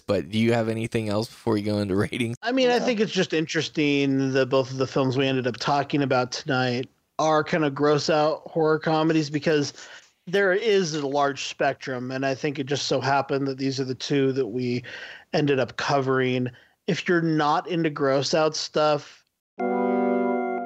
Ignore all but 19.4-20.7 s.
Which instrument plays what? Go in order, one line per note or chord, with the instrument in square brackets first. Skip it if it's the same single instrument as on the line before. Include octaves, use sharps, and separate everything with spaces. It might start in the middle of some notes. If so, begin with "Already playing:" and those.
[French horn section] G3 B3 [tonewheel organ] F#4 F5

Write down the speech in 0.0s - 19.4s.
But do you have anything else before we go into ratings? I mean, I think it's just interesting that both of the films we ended up talking about tonight are kind of gross out horror comedies because there is a large spectrum. And I think it just so happened that these are the two that we ended up covering. If you're not into gross out stuff,